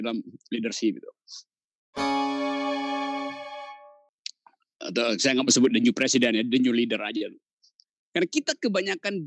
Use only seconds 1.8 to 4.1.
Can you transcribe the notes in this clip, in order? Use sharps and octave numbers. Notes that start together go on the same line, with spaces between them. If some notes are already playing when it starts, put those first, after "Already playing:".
C#3 C#4 D5 G#5 C#6 D#6